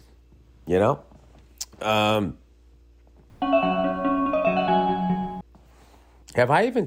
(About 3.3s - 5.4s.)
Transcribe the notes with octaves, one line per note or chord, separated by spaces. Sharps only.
C#4 F#5
E5
F#3 F#5
C#4
C#4
C#4
D#5
F#3 E5
F#5
F#3 G#5
F#3
F#3